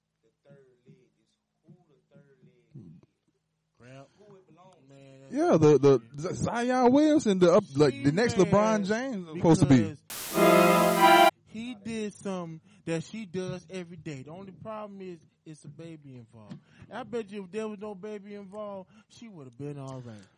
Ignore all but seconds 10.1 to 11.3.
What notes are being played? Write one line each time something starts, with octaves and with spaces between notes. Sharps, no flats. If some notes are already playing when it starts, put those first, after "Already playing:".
F3 G3 A3 E4 D#5 F5
E4 F4 F5 G5 B5